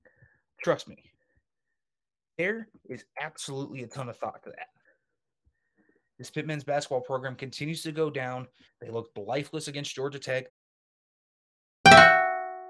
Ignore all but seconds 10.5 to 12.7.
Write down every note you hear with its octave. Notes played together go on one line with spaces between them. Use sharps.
G5
E5
F#4